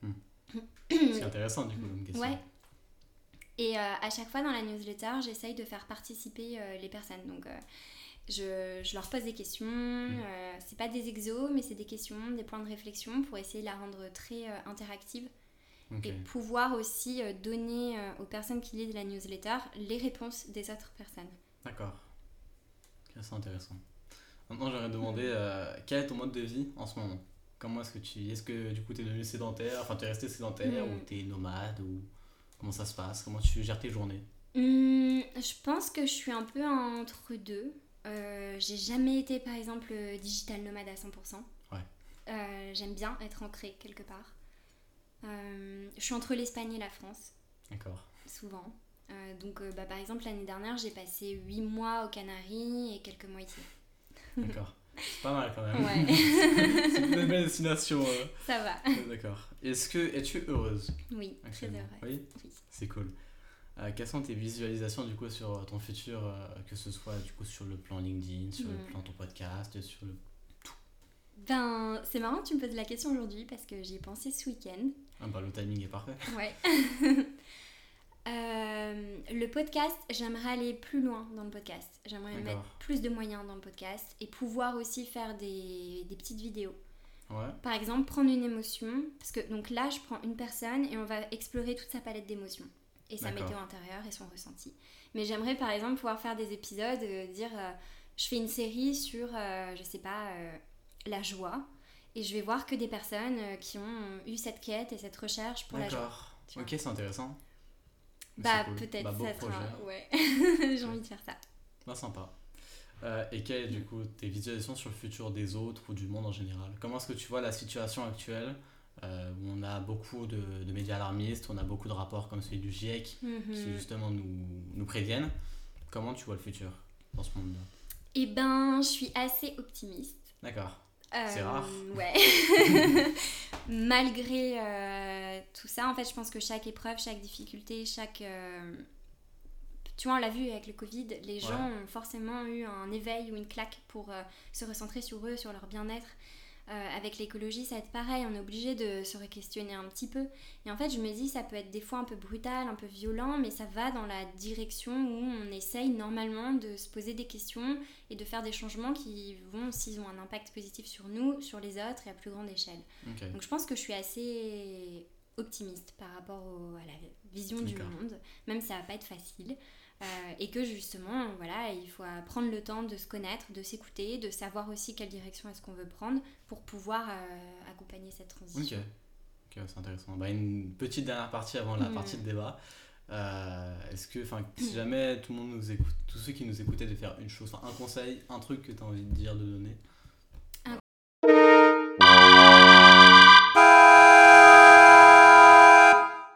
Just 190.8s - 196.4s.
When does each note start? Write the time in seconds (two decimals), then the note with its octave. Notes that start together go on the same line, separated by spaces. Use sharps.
191.24 D#4 A4 A#4
192.01 F#2 B5 D6 G6
193.56 E4 G#4 F5 G5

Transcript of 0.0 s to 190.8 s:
C'est intéressant du coup comme question. Ouais. Et euh, à chaque fois dans la newsletter, j'essaye de faire participer euh, les personnes. Donc, euh, je, je leur pose des questions. euh, c'est pas des exos, mais c'est des questions, des points de réflexion pour essayer de la rendre très interactive et pouvoir aussi donner aux personnes qui lisent la newsletter les réponses des autres personnes. D'accord. Ok, c'est intéressant. Maintenant, j'aurais demandé euh, quel est ton mode de vie en ce moment? Comment est-ce que tu Est-ce que du coup tu es devenu sédentaire? Enfin, tu es resté sédentaire Mm. ou tu es nomade ou comment ça se passe? Comment tu gères tes journées? Hum, je pense que je suis un peu entre deux. Euh, j'ai jamais été par exemple digital nomade à 100%. Ouais. Euh, J'aime bien être ancrée quelque part. Euh, je suis entre l'Espagne et la France, D'accord. souvent. Euh, donc euh, bah, par exemple l'année dernière j'ai passé 8 mois aux Canaries et quelques mois ici. D'accord. C'est pas mal quand même. Ouais, c'est une belle destination. euh. ça va. D'accord. Est-ce que es-tu heureuse? Oui, très heureuse. Oui. Oui. C'est cool. Euh, quelles sont tes visualisations du coup sur ton futur, euh, que ce soit du coup sur le plan LinkedIn, sur le Mm. plan ton podcast, sur le Ben c'est marrant que tu me poses la question aujourd'hui parce que j'y ai pensé ce week-end. ah bah le timing est parfait. Ouais. Euh, le podcast, j'aimerais aller plus loin dans le podcast. J'aimerais mettre plus de moyens dans le podcast et pouvoir aussi faire des, des petites vidéos. Ouais. Par exemple, prendre une émotion, parce que donc là, je prends une personne et on va explorer toute sa palette d'émotions et sa météo intérieure et son ressenti. Mais j'aimerais par exemple pouvoir faire des épisodes, euh, dire euh, je fais une série sur, je sais pas, la joie et je vais voir que des personnes qui ont eu cette quête et cette recherche pour la joie. D'accord. Ok, c'est intéressant. Bah cool. peut-être Bah, ça projet. sera. Ouais. J'ai envie de faire ça. Bah, sympa. Euh, et quelles est du coup tes visualisations sur le futur des autres ou du monde en général? Comment est-ce que tu vois la situation actuelle euh, où on a beaucoup de, de médias alarmistes, on a beaucoup de rapports comme celui du GIEC qui Mhm. justement nous, nous préviennent? Comment tu vois le futur dans ce monde-là? Eh ben, je suis assez optimiste. D'accord. C'est rare. Ouais. Malgré euh, tout ça, en fait, je pense que chaque épreuve, chaque difficulté, chaque. euh, Tu vois, on l'a vu avec le Covid, les gens ont forcément eu un éveil ou une claque pour euh, se recentrer sur eux, sur leur bien-être. Euh, avec l'écologie, ça va être pareil, on est obligé de se questionner un petit peu. Et en fait, je me dis, ça peut être des fois un peu brutal, un peu violent, mais ça va dans la direction où on essaye normalement de se poser des questions et de faire des changements qui vont, s'ils ont un impact positif sur nous, sur les autres et à plus grande échelle. Donc je pense que je suis assez optimiste par rapport au- à la vision du monde, même si ça va pas être facile. Euh, et que justement, voilà, il faut prendre le temps de se connaître, de s'écouter, de savoir aussi quelle direction est-ce qu'on veut prendre pour pouvoir euh, accompagner cette transition. Ok, c'est intéressant. Bah, une petite dernière partie avant la Mm. partie de débat. Euh, Est-ce que, enfin, si jamais tout le monde nous écoute, tous ceux qui nous écoutaient de faire une chose, un conseil, un truc que tu as envie de dire, de donner, Un Voilà.